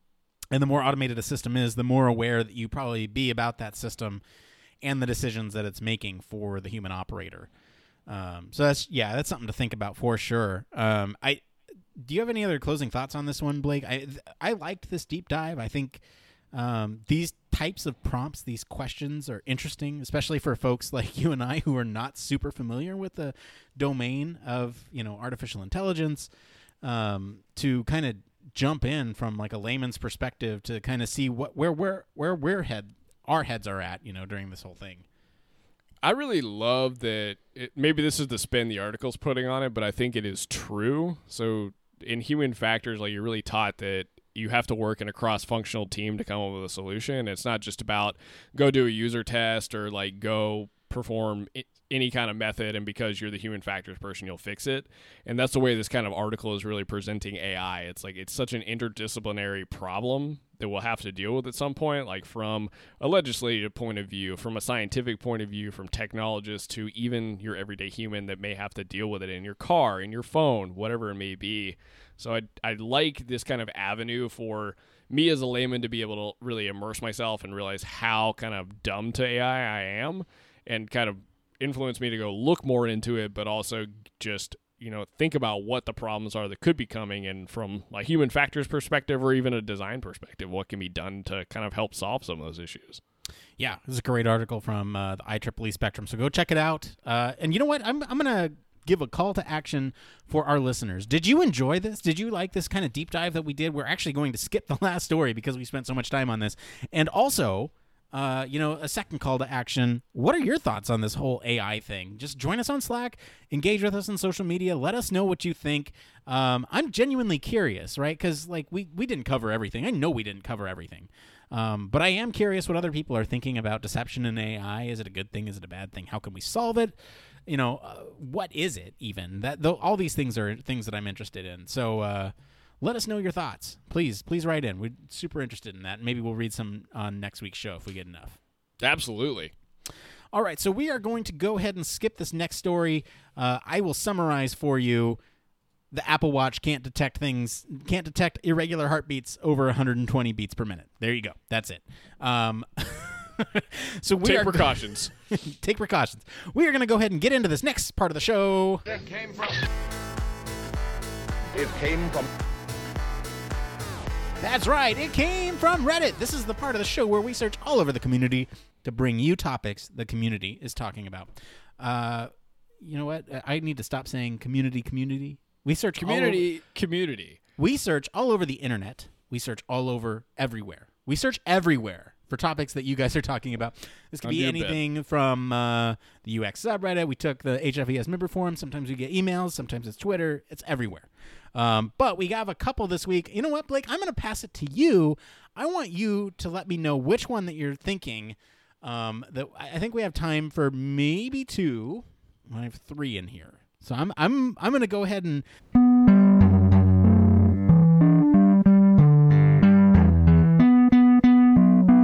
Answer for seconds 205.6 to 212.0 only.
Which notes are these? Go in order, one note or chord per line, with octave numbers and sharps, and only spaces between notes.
B3
G3
F#2
F#2
A3
G2
E3
D4
G3
G3
D3
G2
G3
E2
E3
B3
B3
B3
F#3
B3